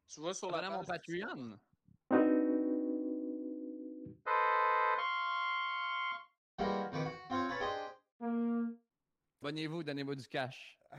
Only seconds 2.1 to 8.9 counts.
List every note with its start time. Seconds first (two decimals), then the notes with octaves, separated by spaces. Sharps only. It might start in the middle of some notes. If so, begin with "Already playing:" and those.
2.11 C4 D4 D#4 F#4 B4
4.26 A4 B4 C5 D#5
4.98 F5 C6 C#6
6.59 E3 G3 G#3 A#3 F#4 A#4
6.92 F2 D#3 B4 C#6 D6
7.05 F#4
7.30 C4 F4 C5 C#5
7.49 C#4 B4 C#5 A5 B5
7.60 D4 G4 G#4 C5 D#5
8.21 A#3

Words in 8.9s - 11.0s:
Abonnez-vous, donnez-moi du cash.